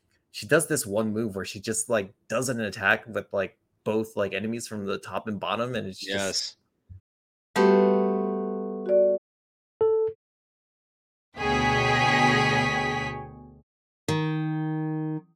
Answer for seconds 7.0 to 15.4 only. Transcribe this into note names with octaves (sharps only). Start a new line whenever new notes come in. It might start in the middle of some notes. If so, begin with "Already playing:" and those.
G3 A3 B3 F#4 G4 C5
F#4 D5
A4
D2 B2 G#4 C#5 G5 B6
D#3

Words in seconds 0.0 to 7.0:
she does this one move where she just like does an attack with like both like enemies from the top and bottom and it's just